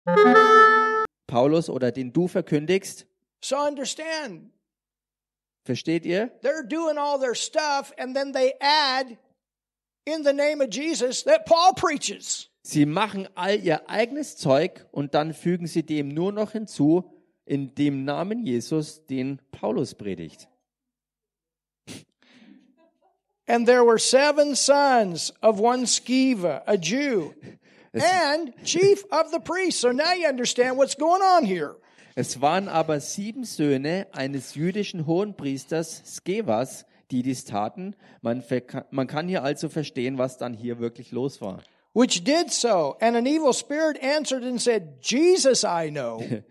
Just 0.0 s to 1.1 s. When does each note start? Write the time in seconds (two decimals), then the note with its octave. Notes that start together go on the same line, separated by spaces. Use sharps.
0.07 F3
0.16 G#4
0.25 B3
0.34 A4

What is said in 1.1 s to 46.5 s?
Paulus oder den du verkündigst. So understand, Versteht ihr? they're doing all their stuff and then they add in the name of Jesus that Paul preaches. Sie machen all ihr eigenes Zeug und dann fügen sie dem nur noch hinzu, in dem Namen Jesus, den Paulus predigt. And there were seven sons of one Sceva, a Jew, and chief of the priests. So now you understand what's going on here. Es waren aber sieben Söhne eines jüdischen Hohenpriesters Skevas, die dies taten. Man, man kann hier also verstehen, was dann hier wirklich los war. which did so. And an evil spirit answered and said, Jesus I know.